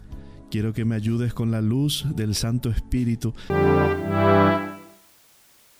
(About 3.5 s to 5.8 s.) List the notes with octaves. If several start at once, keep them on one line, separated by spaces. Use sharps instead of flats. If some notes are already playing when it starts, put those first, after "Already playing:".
Already playing: F2 D3 G3 G4
G2 E3 G3 E4